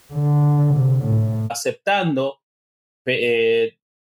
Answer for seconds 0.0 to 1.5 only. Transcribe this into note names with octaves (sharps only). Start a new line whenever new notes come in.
D3
C3
A2